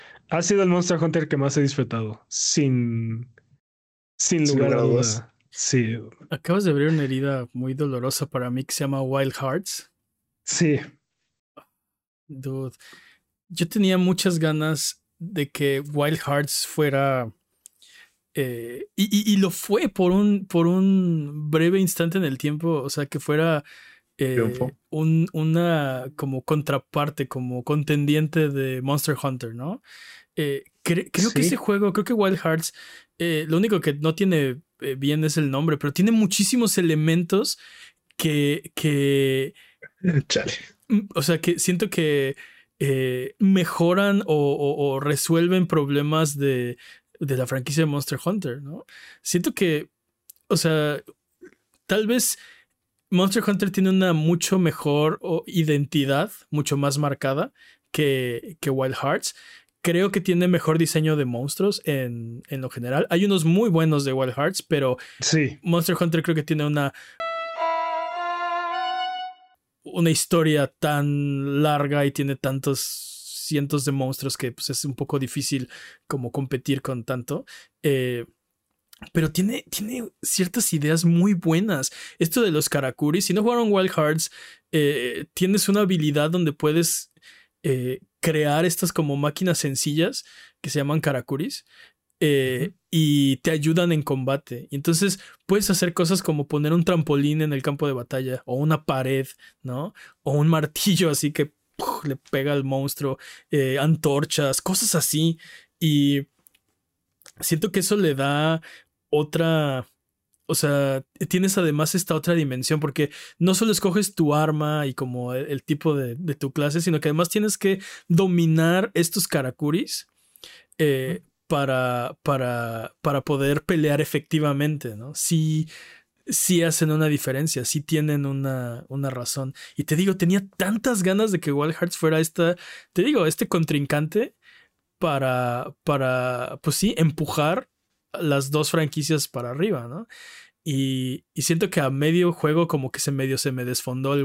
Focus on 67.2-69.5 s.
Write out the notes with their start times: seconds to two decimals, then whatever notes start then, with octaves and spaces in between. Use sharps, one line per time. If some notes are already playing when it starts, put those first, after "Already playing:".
Already playing: E5
67.58 E4 F5
68.14 F4
68.70 F#5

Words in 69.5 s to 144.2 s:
una historia tan larga y tiene tantos cientos de monstruos que pues, es un poco difícil como competir con tanto. Eh, pero tiene, tiene ciertas ideas muy buenas. Esto de los Karakuris, si no jugaron Wild Hearts, eh, tienes una habilidad donde puedes eh, crear estas como máquinas sencillas que se llaman Karakuris. y te ayudan en combate. Y entonces puedes hacer cosas como poner un trampolín en el campo de batalla, o una pared, ¿no? O un martillo así que le pega al monstruo, eh, antorchas, cosas así. Y siento que eso le da otra... O sea, tienes además esta otra dimensión porque no solo escoges tu arma y como el, tipo de, tu clase, sino que además tienes que dominar estos karakuris eh, para, para, para poder pelear efectivamente, ¿no? Si sí hacen una diferencia, sí tienen una, una, razón. Y te digo, tenía tantas ganas de que Wild Hearts fuera esta, te digo, este contrincante para, para, pues sí, empujar las dos franquicias para arriba, ¿no? Y, y siento que a medio juego como que se medio se me desfondó el